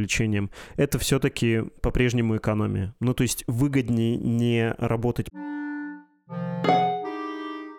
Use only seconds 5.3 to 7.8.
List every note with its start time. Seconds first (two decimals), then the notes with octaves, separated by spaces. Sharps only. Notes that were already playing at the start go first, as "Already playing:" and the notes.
5.34 F#3 D4
6.30 C3 D#3 F3
6.64 G#4 F#5
7.04 D#4 E4 G4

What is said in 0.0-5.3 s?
лечением, это все-таки по-прежнему экономия. Ну, то есть выгоднее не работать